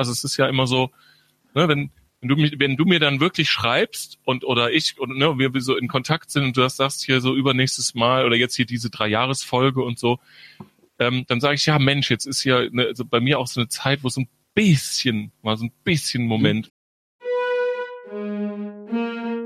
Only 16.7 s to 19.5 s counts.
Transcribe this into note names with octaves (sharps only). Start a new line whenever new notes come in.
B4
G#3
A#3